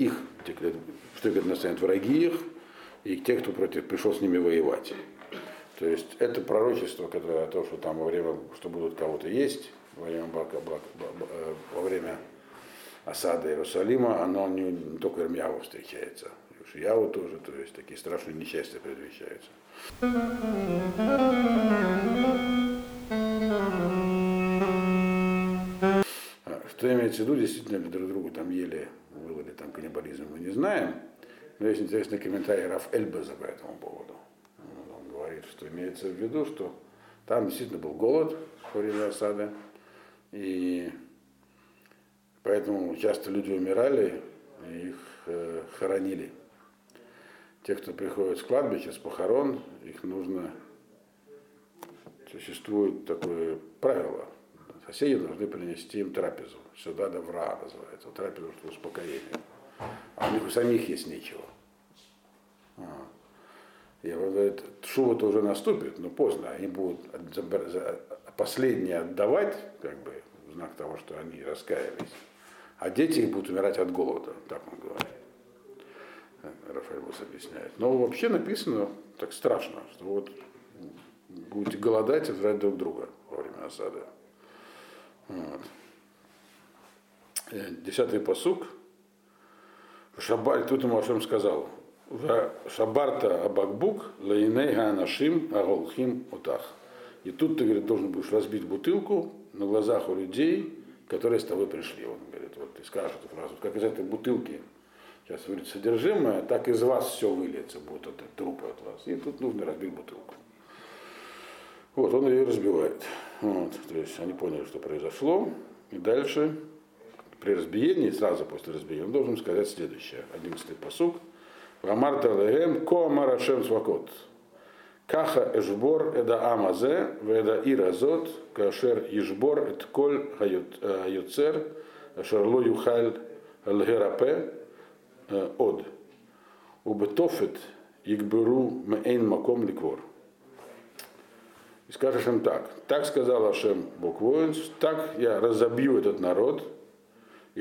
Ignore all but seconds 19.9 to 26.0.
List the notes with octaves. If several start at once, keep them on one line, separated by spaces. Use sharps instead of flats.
B3
A#3
B3
A3
G3
F3
F#3
A3
C#4
C4
B3
A#3
A3
G#3
F#3
G3
A#3
B3
C4
B3
A3
A3
G#3
G3
F#3
F3
F#3
G3
F#3
G3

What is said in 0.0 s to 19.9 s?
их, те, что когда настанет враги их, и те, кто против пришел с ними воевать. То есть это пророчество, которое то, что там во время, что будут кого-то есть, во время, э, во время осады Иерусалима, оно не, не только Ирмьяву встречается, Яву тоже, то есть такие страшные несчастья предвещаются.